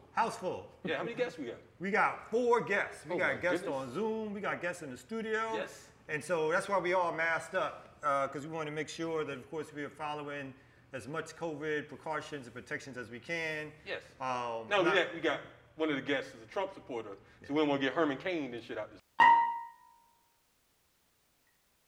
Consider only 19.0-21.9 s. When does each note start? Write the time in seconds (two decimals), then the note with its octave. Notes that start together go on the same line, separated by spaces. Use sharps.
19.20 A#5 B5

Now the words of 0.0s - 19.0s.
House full. Yeah, how many guests we got? We got four guests. We Oh, got guests goodness. on Zoom. We got guests in the studio. Yes. And so that's why we all masked up because we want to make sure that, of course, we are following as much COVID precautions and protections as we can. Yes. Um, only not- that, we got one of the guests is a Trump supporter, so we don't want to get Herman Cain and shit out this.